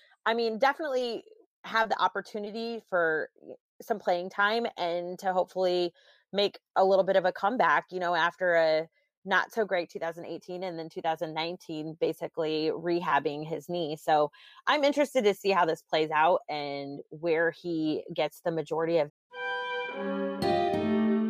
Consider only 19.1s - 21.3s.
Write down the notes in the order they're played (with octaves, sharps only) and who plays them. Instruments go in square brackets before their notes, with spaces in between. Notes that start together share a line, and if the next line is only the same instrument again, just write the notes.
[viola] B4 G5
G3 C#4
[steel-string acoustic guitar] F4 G4 [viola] D#5
[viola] A3 G4 [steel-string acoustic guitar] D#4